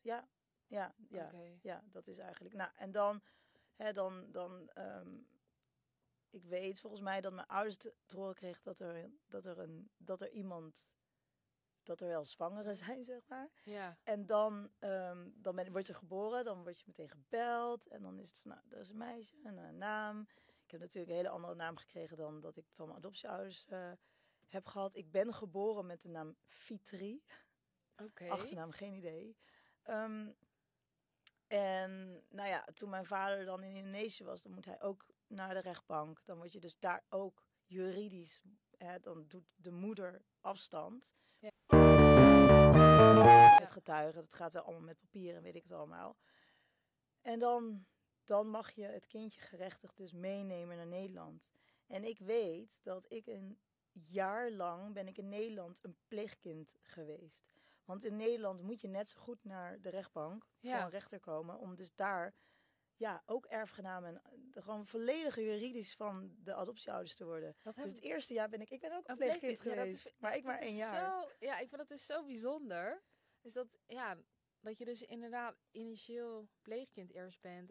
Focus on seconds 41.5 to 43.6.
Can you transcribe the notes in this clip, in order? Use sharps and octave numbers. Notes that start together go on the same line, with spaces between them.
D#2 D#3 D5
D2 D3
C3
C#2 C#3
D2 D3
D#2 D#3 D#5
A2 A3
A3
A#2 A#3 G#5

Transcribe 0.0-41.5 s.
ja, ja, ja. Ja, dat is eigenlijk. Nou, en dan, hè, dan, dan ehm, ik weet volgens mij dat mijn ouders te, horen kregen dat er, dat er een, dat er iemand, dat er wel zwangeren zijn, zeg maar. Ja, En dan, ehm, dan ben, word je geboren, dan word je meteen gebeld en dan is het van, nou, dat is een meisje en een naam. Ik heb natuurlijk een hele andere naam gekregen dan dat ik van mijn adoptieouders eh, heb gehad. Ik ben geboren met de naam Fitri. oké. Achternaam, geen idee. Ehm, en nou ja, toen mijn vader dan in Indonesië was, dan moet hij ook naar de rechtbank. Dan word je dus daar ook juridisch, hè, dan doet de moeder afstand Ja.